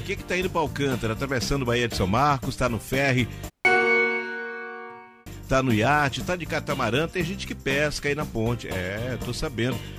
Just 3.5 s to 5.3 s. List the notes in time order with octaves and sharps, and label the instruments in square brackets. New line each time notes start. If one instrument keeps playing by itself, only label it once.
[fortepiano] A#3 F#4 [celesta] C#7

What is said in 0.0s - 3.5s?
Aqui é que tá indo para Alcântara, atravessando Bahia de São Marcos, tá no ferry,